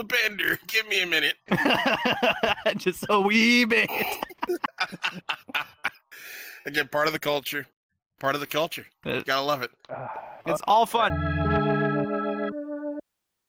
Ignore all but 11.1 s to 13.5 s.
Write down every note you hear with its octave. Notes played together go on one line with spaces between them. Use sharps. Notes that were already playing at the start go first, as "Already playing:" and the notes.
Already playing: E2 D3 E5 G#5
G#3
D4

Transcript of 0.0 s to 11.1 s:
a bender. Give me a minute. just a wee bit. Again, part of the culture. Part of the culture. Uh, Gotta love it. It's all fun,